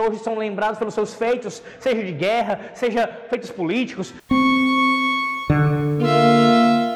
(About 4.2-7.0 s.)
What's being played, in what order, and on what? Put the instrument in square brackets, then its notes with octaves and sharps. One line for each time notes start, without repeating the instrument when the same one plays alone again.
[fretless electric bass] C4 [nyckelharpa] C#6
[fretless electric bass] D3
[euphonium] A#3 [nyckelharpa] F4 E5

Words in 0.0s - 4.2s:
hoje são lembrados pelos seus feitos, seja de guerra, seja feitos políticos,